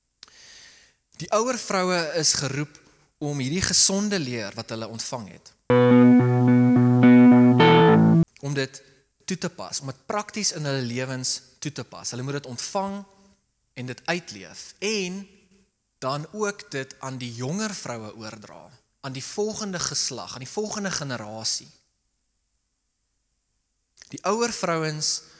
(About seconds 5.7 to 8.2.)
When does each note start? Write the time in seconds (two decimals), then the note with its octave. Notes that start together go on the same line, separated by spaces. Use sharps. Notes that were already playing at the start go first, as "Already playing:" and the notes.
Already playing: B2 B4
5.91 B3
6.19 B2
6.48 B3
6.76 B2
7.03 B3
7.31 B2
7.60 E3 A4
7.88 A2